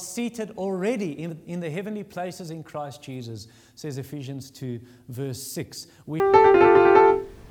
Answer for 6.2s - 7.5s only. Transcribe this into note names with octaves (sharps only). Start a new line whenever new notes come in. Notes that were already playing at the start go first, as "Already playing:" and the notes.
Already playing: G4
A4
G4
F4
A4
G4
F4
G4
A4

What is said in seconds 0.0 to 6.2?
seated already in, in the heavenly places in Christ Jesus, says Ephesians 2, verse 6. We